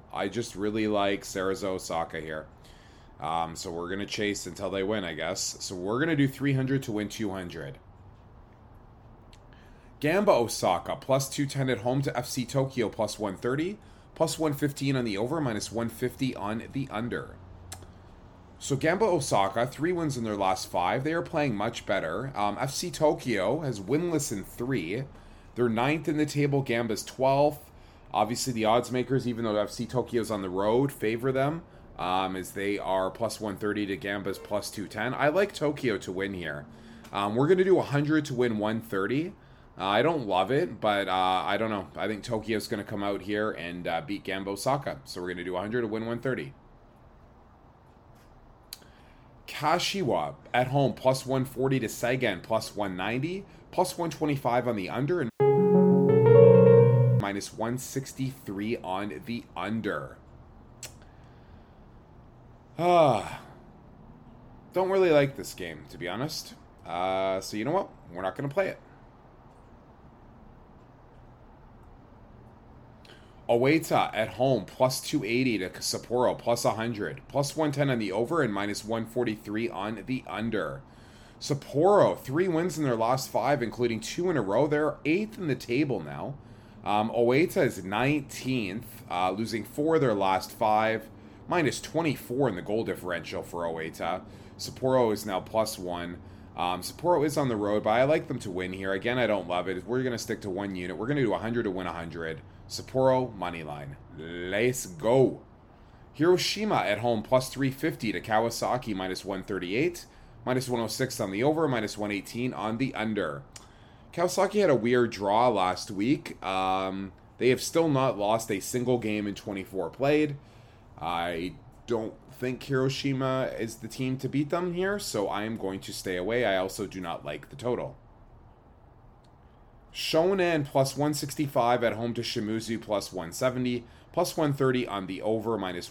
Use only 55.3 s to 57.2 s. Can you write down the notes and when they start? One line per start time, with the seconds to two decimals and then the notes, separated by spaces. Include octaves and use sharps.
55.40 C#3 G#4
55.58 F#3
55.75 F#3
55.92 C#3
56.09 B2 A4
56.26 F#3 A#4
56.35 C#5
56.43 F#3 C5
56.54 C5
56.60 B2
56.66 A#4
56.77 B2 B4
56.95 F#3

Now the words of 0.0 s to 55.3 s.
I just really like Cerezo Osaka here. Um, so we're to chase until they win, I guess. So we're to do 300 to win 200. Gamba Osaka plus 210 at home to FC Tokyo plus 130, plus 115 on the over, minus 150 on the under. So Gamba Osaka, three wins in their last five. They are playing much better. Um, FC Tokyo has winless in three. They're ninth in the table. Gamba's 12th. Obviously, the odds makers, even though FC Tokyo's on the road, favor them um, as they are plus 130 to Gamba's plus 210. I like Tokyo to win here. Um, we're going to do 100 to win 130. Uh, I don't love it, but uh, I don't know. I think Tokyo's going to come out here and uh, beat Gamba Osaka. So we're going to do 100 to win 130. Kashiwa at home plus 140 to Sagan plus 190, plus 125 on the under, and